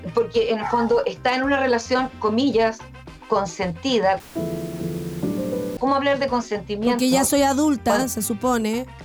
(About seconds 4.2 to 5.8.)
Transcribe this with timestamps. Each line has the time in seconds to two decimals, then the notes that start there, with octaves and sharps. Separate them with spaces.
4.35 E2 D3 F3 A3 E4
4.79 E2 D3 F3 A3
5.23 B1 A2 G3 D4
5.37 C5
5.52 B4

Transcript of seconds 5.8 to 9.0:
¿Cómo hablar de consentimiento? Porque ya soy adulta, Cuando- se supone,